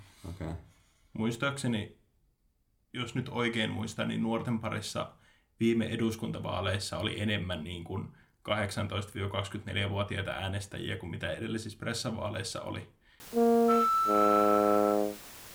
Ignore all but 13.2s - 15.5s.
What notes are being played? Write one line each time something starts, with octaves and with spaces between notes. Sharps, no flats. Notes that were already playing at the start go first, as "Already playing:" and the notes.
A#3
E6
G#2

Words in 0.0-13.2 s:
okei. Okay. Muistaakseni, jos nyt oikein muistan, niin nuorten parissa viime eduskuntavaaleissa oli enemmän niin kuin 18-24-vuotiaita äänestäjiä kuin mitä edellisissä pressavaaleissa oli.